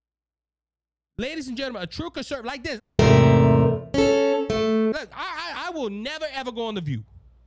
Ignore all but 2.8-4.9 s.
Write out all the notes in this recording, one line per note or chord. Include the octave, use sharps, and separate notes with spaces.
E2 G#2 C3 A3 A#4
C#4 A4
A3